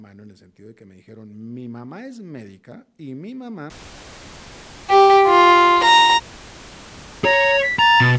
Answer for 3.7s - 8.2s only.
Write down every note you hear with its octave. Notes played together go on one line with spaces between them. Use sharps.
G4
F4
A#5
C#5 A#5
B6
A#5 A6
B2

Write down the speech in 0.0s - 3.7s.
mano en el sentido de que me dijeron, mi mamá es médica y mi mamá